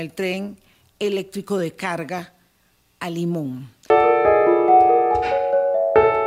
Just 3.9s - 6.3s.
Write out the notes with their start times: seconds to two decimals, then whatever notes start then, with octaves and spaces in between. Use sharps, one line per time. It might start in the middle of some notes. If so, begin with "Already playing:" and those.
Already playing: F4 A4 D5 F#5
4.04 A#4
4.25 G#4 D#5
4.47 F4
4.68 F#5
4.89 A#4
5.11 G#5
5.31 C#5
5.53 C#5
5.74 E5
5.96 A4 G#5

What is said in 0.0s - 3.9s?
el tren eléctrico de carga a Limón?